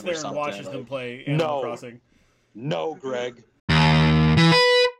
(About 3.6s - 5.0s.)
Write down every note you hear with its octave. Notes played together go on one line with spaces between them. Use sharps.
D#2
E3
B4